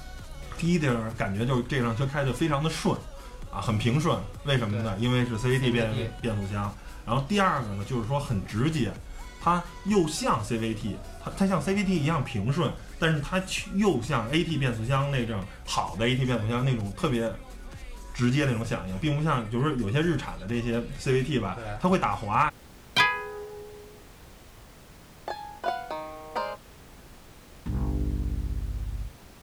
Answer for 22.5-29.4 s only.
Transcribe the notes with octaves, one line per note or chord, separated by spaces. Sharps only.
G#4 B4 G5
G#5 A5
B4 F5 F#5
D#3
G#3 A#4 C5 D5
G1 C2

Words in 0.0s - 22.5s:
第一点感觉就是这辆车开的非常的顺啊，很平顺。为什么呢？因为是 CVT 变变速箱。然后第二个呢，就是说很直接，它又像 CVT，它它像 CVT 一样平顺，但是它却又像 AT 变速箱那种好的 AT 变速箱那种特别 直接那种响应，并不像就是有些日产的这些 CVT 吧，它会打滑。